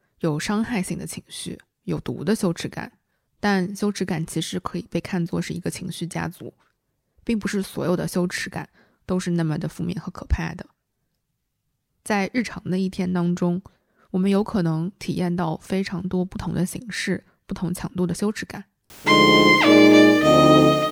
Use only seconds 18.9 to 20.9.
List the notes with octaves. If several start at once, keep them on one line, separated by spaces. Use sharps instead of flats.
D2 D3 F3 G#3 D#4 C6
A#2 G#3 D#4 D5
D5
D2 D3 F3 C4 D#4 D#5